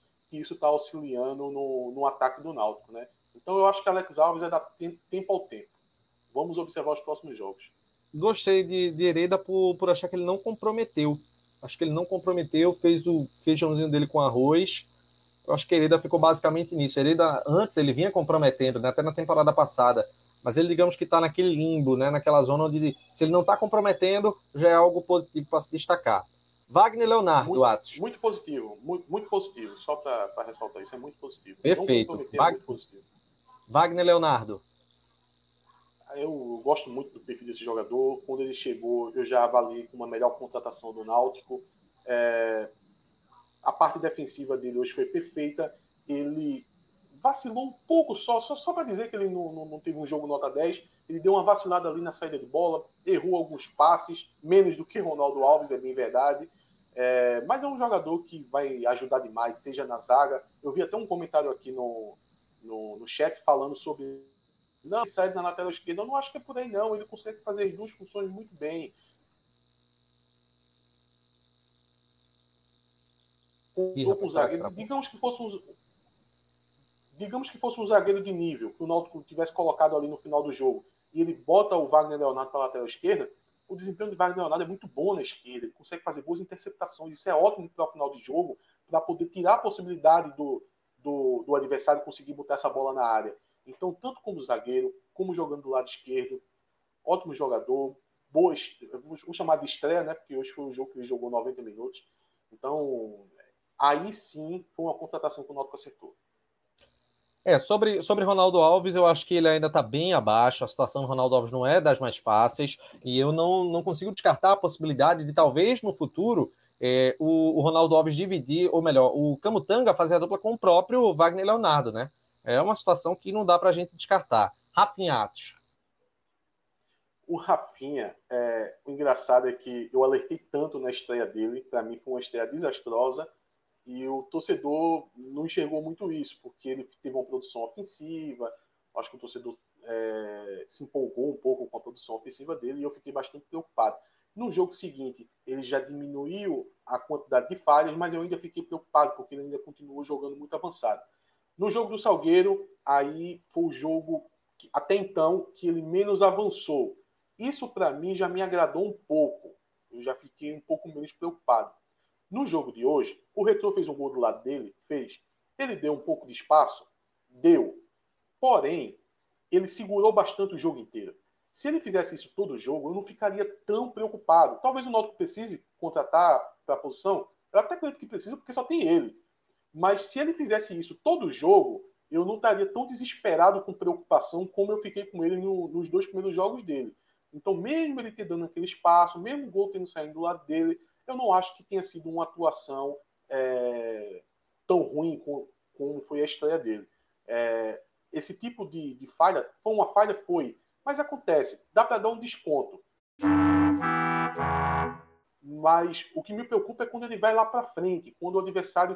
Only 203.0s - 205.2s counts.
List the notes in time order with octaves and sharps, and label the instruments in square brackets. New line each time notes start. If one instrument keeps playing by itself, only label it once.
[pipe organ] F#2 E3 A3 [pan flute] D4
[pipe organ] E3 B3 E4 G4
E2 C#3 E3